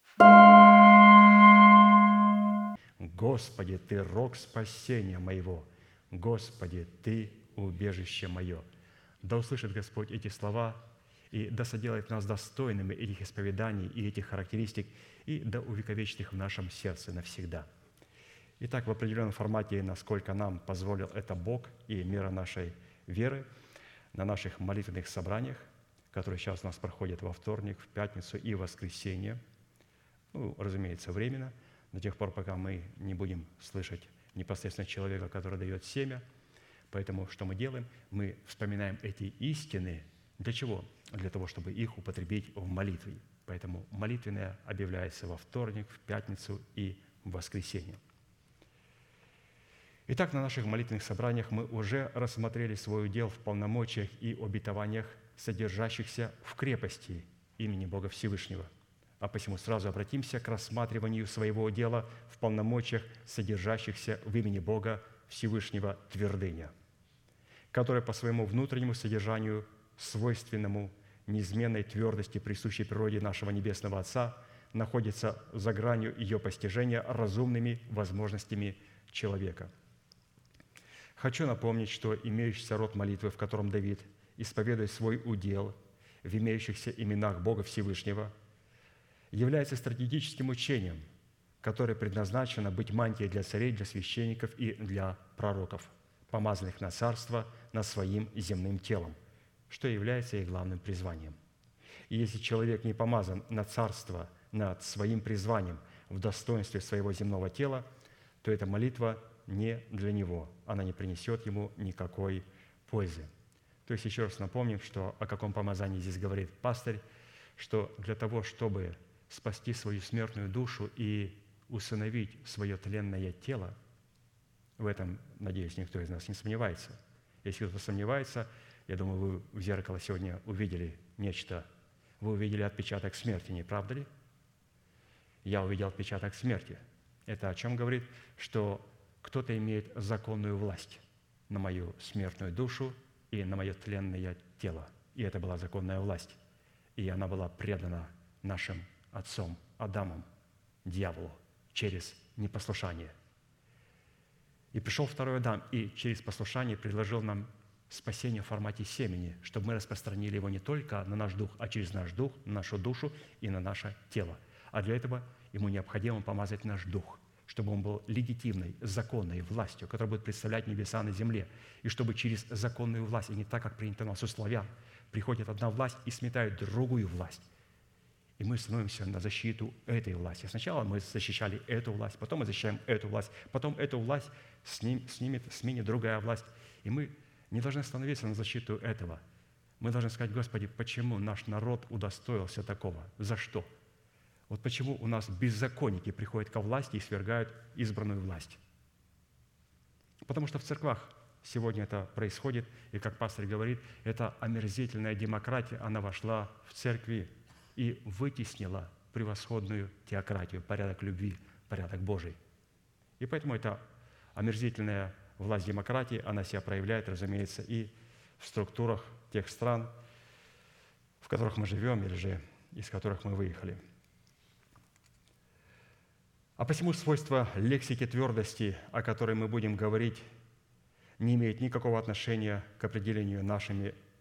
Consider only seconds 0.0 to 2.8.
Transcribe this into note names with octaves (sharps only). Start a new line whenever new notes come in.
G#3 F5 C6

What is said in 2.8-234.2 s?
Господи, Ты рог спасения моего, Господи, Ты убежище мое». Да услышит Господь эти слова и да соделает нас достойными этих исповеданий и этих характеристик, и да увековечит их в нашем сердце навсегда. Итак, в определенном формате, насколько нам позволил это Бог и мера нашей веры, на наших молитвенных собраниях, которые сейчас у нас проходят во вторник, в пятницу и в воскресенье, ну, разумеется, временно, до тех пор, пока мы не будем слышать непосредственно человека, который дает семя. Поэтому что мы делаем? Мы вспоминаем эти истины. Для чего? Для того, чтобы их употребить в молитве. Поэтому молитвенная объявляется во вторник, в пятницу и в воскресенье. Итак, на наших молитвенных собраниях мы уже рассмотрели свой удел в полномочиях и обетованиях, содержащихся в крепости имени Бога Всевышнего. А посему сразу обратимся к рассматриванию своего дела в полномочиях, содержащихся в имени Бога Всевышнего твердыня, которая по своему внутреннему содержанию, свойственному неизменной твердости, присущей природе нашего Небесного Отца, находится за гранью ее постижения разумными возможностями человека– Хочу напомнить, что имеющийся род молитвы, в котором Давид исповедует свой удел в имеющихся именах Бога Всевышнего, является стратегическим учением, которое предназначено быть мантией для царей, для священников и для пророков, помазанных на царство над своим земным телом, что является их главным призванием. И если человек не помазан на царство над своим призванием в достоинстве своего земного тела, то эта молитва не для него, она не принесет ему никакой пользы. То есть еще раз напомним, что о каком помазании здесь говорит пастырь, что для того, чтобы спасти свою смертную душу и усыновить свое тленное тело, в этом, надеюсь, никто из нас не сомневается. Если кто-то сомневается, я думаю, вы в зеркало сегодня увидели нечто. Вы увидели отпечаток смерти, не правда ли? Я увидел отпечаток смерти. Это о чем говорит? Что кто-то имеет законную власть на мою смертную душу и на мое тленное тело. И это была законная власть. И она была предана нашим отцом Адамом, дьяволу, через непослушание. И пришел второй Адам, и через послушание предложил нам спасение в формате семени, чтобы мы распространили его не только на наш дух, а через наш дух, на нашу душу и на наше тело. А для этого ему необходимо помазать наш дух– чтобы он был легитимной, законной властью, которая будет представлять небеса на земле, и чтобы через законную власть, и не так, как принято у нас у славян, приходит одна власть и сметает другую власть. И мы становимся на защиту этой власти. Сначала мы защищали эту власть, потом мы защищаем эту власть, потом эту власть сним, снимет, сменит другая власть. И мы не должны становиться на защиту этого. Мы должны сказать, Господи, почему наш народ удостоился такого? За что? Вот почему у нас беззаконники приходят ко власти и свергают избранную власть. Потому что в церквах сегодня это происходит, и, как пастор говорит, эта омерзительная демократия, она вошла в церкви и вытеснила превосходную теократию, порядок любви, порядок Божий. И поэтому эта омерзительная власть демократии, она себя проявляет, разумеется, и в структурах тех стран, в которых мы живем или же из которых мы выехали– а посему свойство лексики твердости, о которой мы будем говорить, не имеет никакого отношения к определению нашими